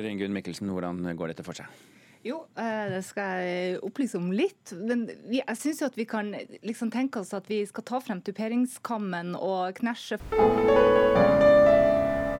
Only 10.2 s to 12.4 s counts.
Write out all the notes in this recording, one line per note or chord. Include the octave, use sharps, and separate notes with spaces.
A4
A2 G#3 B3 G#4
A4
C#5
B4
C#5
E2 C#3 G#3 D5
D5
E5